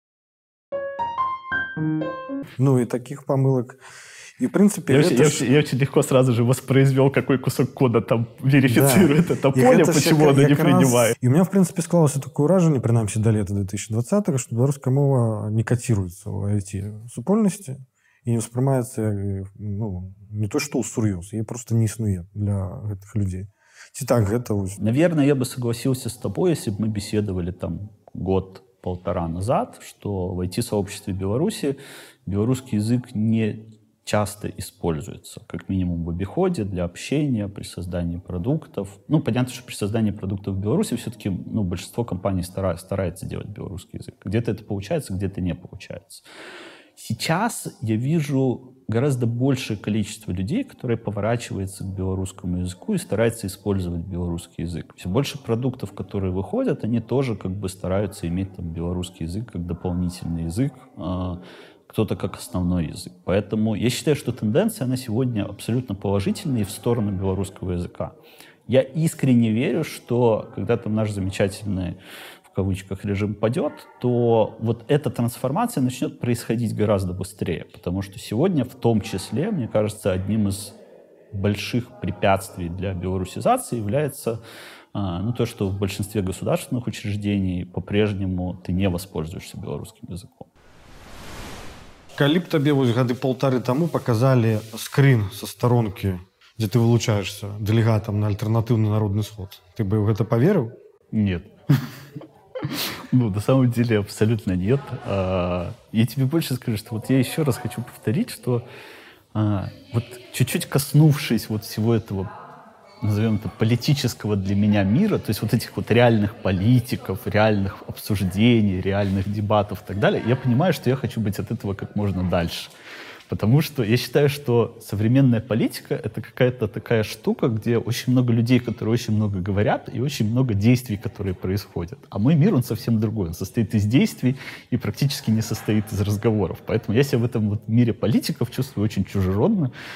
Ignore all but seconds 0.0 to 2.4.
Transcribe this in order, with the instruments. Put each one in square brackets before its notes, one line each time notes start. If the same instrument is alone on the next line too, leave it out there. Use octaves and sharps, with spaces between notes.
[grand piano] C#5
A#5
C6
G6
D#3
C5
C#4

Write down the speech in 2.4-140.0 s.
Ну, и таких помылок и, в принципе, я, это очень, ж... я, я очень легко сразу же воспроизвел, какой кусок кода там верифицирует да. это поле, это почему оно не принимает. И у меня, в принципе, склалось такое уражение, принамсі до лета 2020 что белорусская мова не котируется в IT-супольности и не воспринимается ну, не то что усур'ёз, ей просто не існуе для этих людей. Ці так гэта... Наверное, я бы согласился с тобой, если бы мы беседовали там год-полтора назад, что в IT-сообществе Беларуси белорусский язык не часто используется, как минимум в обиходе, для общения, при создании продуктов. Ну, понятно, что при создании продуктов в Беларуси все-таки ну, большинство компаний стара, старается делать белорусский язык. Где-то это получается, где-то не получается. Сейчас я вижу гораздо большее количество людей, которые поворачиваются к белорусскому языку и стараются использовать белорусский язык. Все больше продуктов, которые выходят, они тоже как бы стараются иметь там белорусский язык как дополнительный язык а, кто-то как основной язык. Поэтому я считаю, что тенденция, она сегодня абсолютно положительная и в сторону белорусского языка. Я искренне верю, что когда там наш замечательный в кавычках режим падет, то вот эта трансформация начнет происходить гораздо быстрее, потому что сегодня в том числе, мне кажется, одним из больших препятствий для белорусизации является а, ну, то, что в большинстве государственных учреждений по-прежнему ты не воспользуешься белорусским языком. калі б табе вось гады полторы таму показалі скрин со сторонки где ты вылучаешься делегатам на альтернатыўны народный сход ты бы гэта поверыў нет ну на самом деле абсолютно нет а, я тебе больше скажу что вот я еще раз хочу повторить что а, вот чуть-чуть коснувшись вот всего этого назовем это, политического для меня мира, то есть вот этих вот реальных политиков, реальных обсуждений, реальных дебатов и так далее, я понимаю, что я хочу быть от этого как можно дальше. Потому что я считаю, что современная политика— это какая-то такая штука, где очень много людей, которые очень много говорят, и очень много действий, которые происходят. А мой мир, он совсем другой. Он состоит из действий и практически не состоит из разговоров. Поэтому я себя в этом вот мире политиков чувствую очень чужеродно